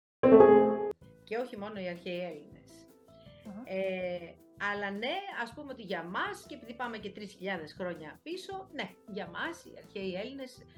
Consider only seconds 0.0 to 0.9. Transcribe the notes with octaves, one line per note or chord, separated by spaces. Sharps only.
C4
A3
G#4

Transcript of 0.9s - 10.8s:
Και όχι μόνο οι αρχαίοι Έλληνες. Ε, αλλά ναι, ας πούμε ότι για μας, και επειδή πάμε και 3.000 χρόνια πίσω, ναι, για μας οι αρχαίοι Έλληνες,